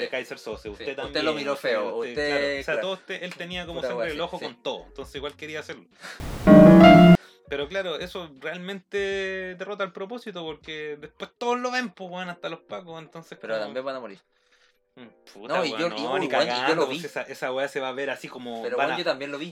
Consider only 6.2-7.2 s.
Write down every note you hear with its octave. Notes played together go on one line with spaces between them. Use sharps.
D#3 F#3 G#3 D4
E3
E5 F5
F3